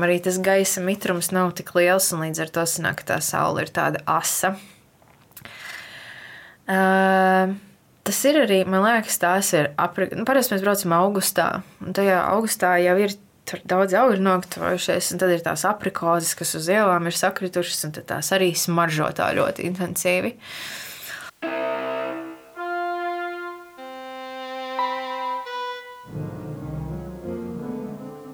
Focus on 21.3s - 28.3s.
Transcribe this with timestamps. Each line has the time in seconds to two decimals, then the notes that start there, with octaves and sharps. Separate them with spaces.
21.43 C3 E4
22.56 F4
23.78 C4
24.79 B5
25.46 B4
26.08 B1 G#2 D3 D#3 F3
26.56 C2 D#3 C#4
26.88 F3 F#3 G#3
27.22 F2 F3 A#3
27.55 D3 G#3 A3 B3
27.94 D3 C4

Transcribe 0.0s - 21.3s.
arī tas gaisa mitrums nav tik liels, un līdz ar to sanāk, ka tā saule ir tāda asa. Uh, Tas ir arī, man liekas, tās ir aprīļa. Nu, parasti mēs braucam augustā, un tajā augustā jau ir tur daudz augļu nokļuvušies, un tad ir tās aprikozes, kas uz ielām ir sakritušas, un tās arī smaržo tā ļoti intensīvi.